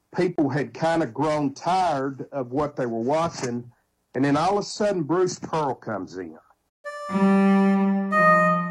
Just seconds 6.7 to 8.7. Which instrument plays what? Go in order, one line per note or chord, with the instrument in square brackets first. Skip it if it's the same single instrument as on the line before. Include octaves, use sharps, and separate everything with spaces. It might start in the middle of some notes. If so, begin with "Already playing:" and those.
[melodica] D5
[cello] G3
[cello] F3 [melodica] D#5